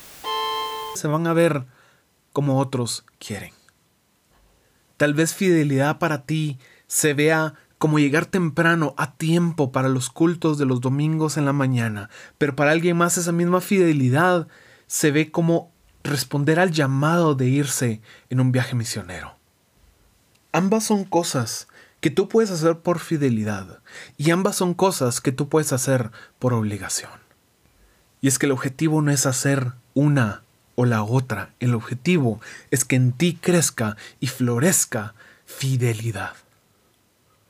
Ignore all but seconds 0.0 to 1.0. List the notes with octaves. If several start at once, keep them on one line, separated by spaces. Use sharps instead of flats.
A4 C6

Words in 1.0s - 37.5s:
se van a ver como otros quieren. Tal vez fidelidad para ti se vea como llegar temprano a tiempo para los cultos de los domingos en la mañana, pero para alguien más esa misma fidelidad se ve como responder al llamado de irse en un viaje misionero. Ambas son cosas que tú puedes hacer por fidelidad y ambas son cosas que tú puedes hacer por obligación. Y es que el objetivo no es hacer una o la otra, el objetivo es que en ti crezca y florezca fidelidad.